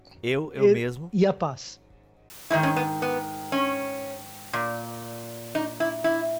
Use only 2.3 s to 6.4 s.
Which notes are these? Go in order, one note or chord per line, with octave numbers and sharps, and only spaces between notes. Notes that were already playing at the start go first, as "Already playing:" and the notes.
G#2 D#3 E4
C#4
B3
B3
C#4
A#2
D#4
E4
E4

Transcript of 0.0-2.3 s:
Eu, eu mesmo. E a paz.